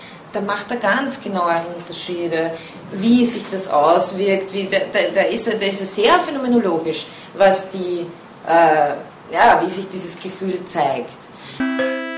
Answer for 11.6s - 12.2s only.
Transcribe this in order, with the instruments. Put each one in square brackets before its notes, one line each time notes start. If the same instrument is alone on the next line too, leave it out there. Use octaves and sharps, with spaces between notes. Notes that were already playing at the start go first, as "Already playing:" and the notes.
Already playing: [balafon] C4 [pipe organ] E4
[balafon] C5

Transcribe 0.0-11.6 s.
Da macht er ganz genaue Unterschiede, wie sich das auswirkt. Wie, da, da, ist er, da ist er sehr phänomenologisch, was die, äh, ja, wie sich dieses Gefühl zeigt.